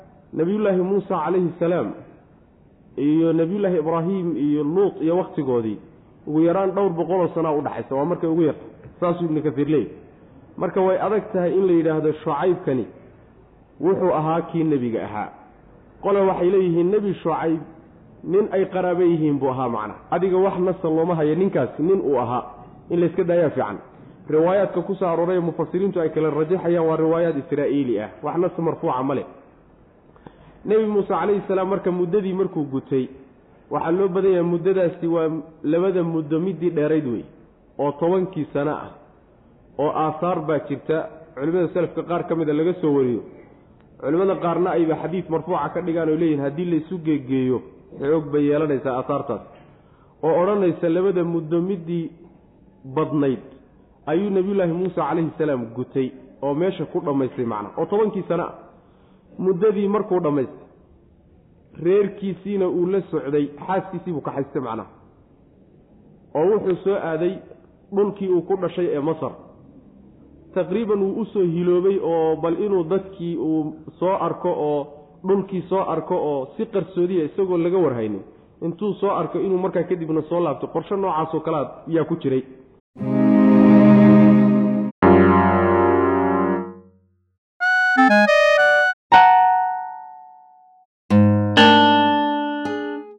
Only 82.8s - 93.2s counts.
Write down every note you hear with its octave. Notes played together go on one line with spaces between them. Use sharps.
C3 G#3 D#4
F#2 G3 F4
F#5
C4 A4
G#3 G#5
D5 D#5
F#5
F#5 A5 A#5
G#2
A3 D4 A#4
G#4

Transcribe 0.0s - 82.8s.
nebiyullaahi muusa calayhi salaam iyo nebiyullaahi ibraahim iyo luut iyo wakhtigoodii ugu yaraan dhowr boqoloo sanaa udhaxaysa waa markay ugu yarta saasuu ibnu kasiir leeyay. Marka way adag tahay in la yidhaahdo shucaybkani wuxuu ahaa kii nebiga ahaa qole waxay leeyihiin nebi shucayb nin ay qaraaba yihiin buu ahaa macna. Adiga wax nasa looma hayo ninkaasi nin uu ahaa. In layska daayaa fiican. Riwaayaadka ku soo arooray mufasiriintu ay kala rajaxayaan waa riwaayaad israa'iili ah. Wax nas marfuuca ma leh. Nebi muuse calayhi salaam marka muddadii markuu gutay waxaa loo badan yahay muddadaasi waa labada muddo middii dheerayd wey oo tobankii sano ah oo aahaar baa jirta. Culimmada selafka qaar ka mida laga soo wariyo culimmada qaarna ayba xadiid marfuuca ka dhigaan oo leeyihiin haddii laysu geegeeyo xoog bay yeelanaysaa aahaartaas oo odhanaysa labada muddo middii badnayd ayuu nebiyullaahi muuse calayhi salaam gutay oo meesha ku dhammaystay macna. Oo tobankii sano ah muddadii markuu dhammaystay reerkiisiina uu la socday xaaskiisii buu kaxaystay macnaha oo wuxuu soo aaday dhulkii uu ku dhashay ee masar taqriiban wuu u soo hiloobay oo bal inuu dadkii uu soo arko oo dhulkii soo arko oo si qarsoodiya isagoo laga warhaynin. Intuu soo arko inuu markaa kadibna soo laabto qorshe noocaasoo kalea yaa ku jiray.